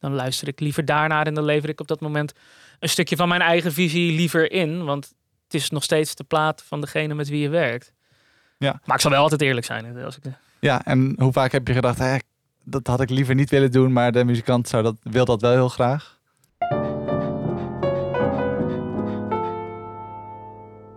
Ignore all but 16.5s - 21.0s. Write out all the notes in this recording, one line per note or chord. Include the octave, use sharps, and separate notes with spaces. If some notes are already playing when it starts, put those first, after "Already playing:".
F5
F1 F2 D3 F#3 A3 D5
G#1 F#2 C#3 F#3 A3 D5
F1 F2 F3 G#3
F#1 F#2 F3 C#5
B4
F1 F2 C#3 G#3 C#5
B4
G#1 G#2 F#3 B3
G#2 F3 G#3 B3
F3 A4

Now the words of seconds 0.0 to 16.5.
Dan luister ik liever daarnaar en dan lever ik op dat moment een stukje van mijn eigen visie liever in. Want het is nog steeds de plaat van degene met wie je werkt. Ja. Maar ik zal wel altijd eerlijk zijn. Als ik... Ja, en hoe vaak heb je gedacht, hè, dat had ik liever niet willen doen, maar de muzikant zou dat, wil dat wel heel graag?